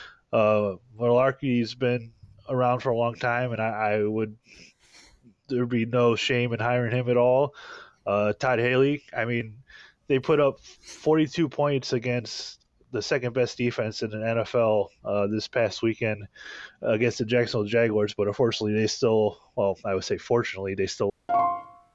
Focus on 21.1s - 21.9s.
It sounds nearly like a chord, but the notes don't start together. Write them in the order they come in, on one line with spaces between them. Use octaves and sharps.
F5 C#6 C6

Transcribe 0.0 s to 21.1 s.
Uh, Mularkey's been around for a long time, and I, I would there'd be no shame in hiring him at all. Uh, Todd Haley, I mean, they put up 42 points against the second best defense in the NFL uh, this past weekend against the Jacksonville Jaguars, but unfortunately, they still, well, I would say fortunately, they still